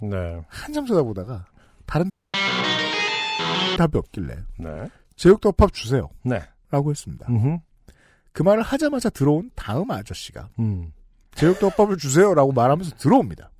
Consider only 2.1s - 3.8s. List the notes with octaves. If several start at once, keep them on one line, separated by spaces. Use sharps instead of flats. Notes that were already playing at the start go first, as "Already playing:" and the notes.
G3
B1
D#4
A#4
G#4
A5
E2
F#3